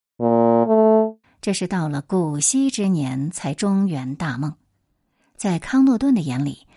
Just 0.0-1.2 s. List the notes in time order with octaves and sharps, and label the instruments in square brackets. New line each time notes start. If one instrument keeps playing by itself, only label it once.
[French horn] A#2
A3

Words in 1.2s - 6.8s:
这是到了古稀之年才中圆大梦。在康诺顿的眼里，